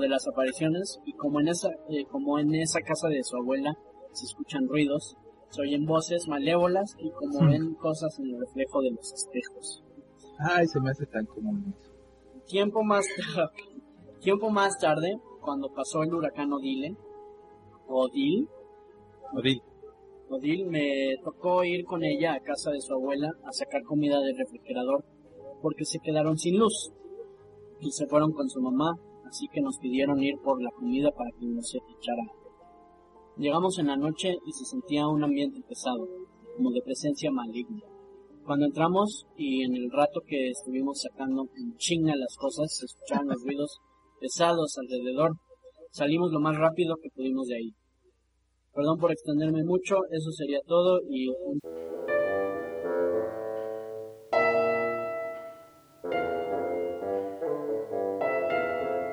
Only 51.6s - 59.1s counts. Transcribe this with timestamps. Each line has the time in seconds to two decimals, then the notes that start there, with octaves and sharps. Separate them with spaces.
51.64 E2
51.89 E2
51.94 F2
52.08 D5
52.24 G2
52.54 E2
52.83 F2
53.13 A2
54.32 A#2 E5
56.04 F2
56.11 E2 F5
56.50 G2
56.56 F2
57.01 G2
57.41 E3
57.46 D3
57.68 A2
57.91 G2
58.20 F2 E5
58.50 E2 F5
58.79 F2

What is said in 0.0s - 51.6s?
de las apariciones y como en esa eh, como en esa casa de su abuela se escuchan ruidos, se oyen voces malévolas y como Hmm. ven cosas en el reflejo de los espejos. Ay, se me hace tan común eso. Tiempo más tarde, tiempo más tarde, cuando pasó el huracán Odile, Odil, Odil. Odil me tocó ir con ella a casa de su abuela a sacar comida del refrigerador porque se quedaron sin luz y se fueron con su mamá, así que nos pidieron ir por la comida para que no se echara. Llegamos en la noche y se sentía un ambiente pesado, como de presencia maligna. Cuando entramos y en el rato que estuvimos sacando en chinga las cosas, se escuchaban los ruidos pesados alrededor. Salimos lo más rápido que pudimos de ahí. Perdón por extenderme mucho, eso sería todo y un